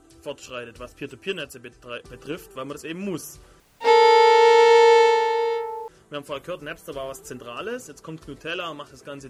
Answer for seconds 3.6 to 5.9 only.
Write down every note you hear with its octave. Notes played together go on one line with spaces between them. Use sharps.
A4 A#4